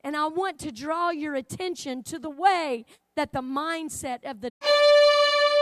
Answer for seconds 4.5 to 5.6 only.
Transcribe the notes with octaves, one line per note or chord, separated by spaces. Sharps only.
D5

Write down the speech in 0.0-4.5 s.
And I want to draw your attention to the way that the mindset of the